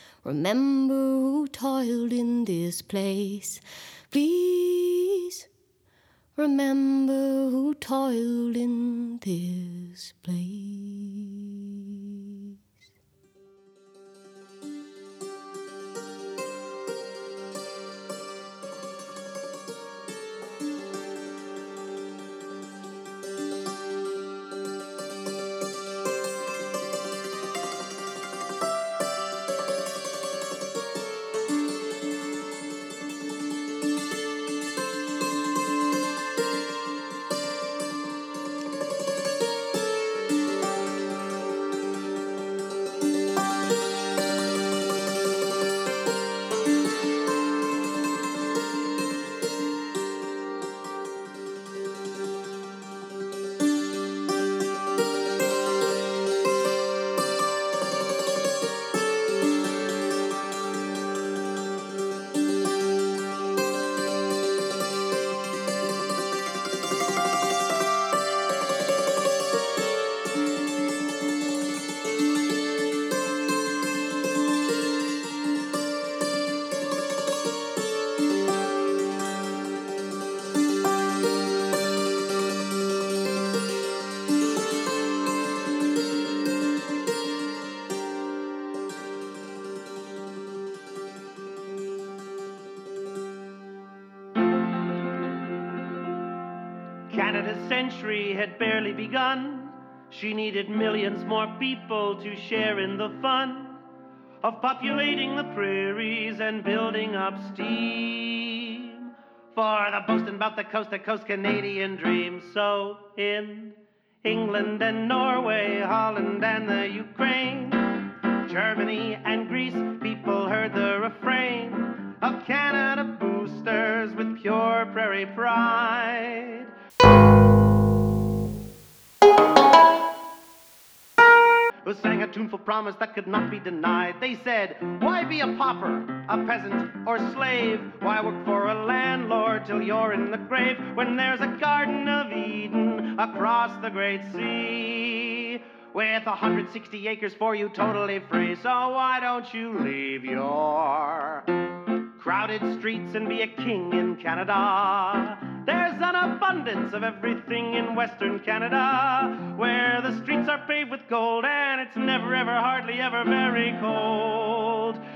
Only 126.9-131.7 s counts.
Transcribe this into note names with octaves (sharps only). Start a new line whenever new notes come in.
G#1 B4
G#4
D#3
C#4
E4
A#4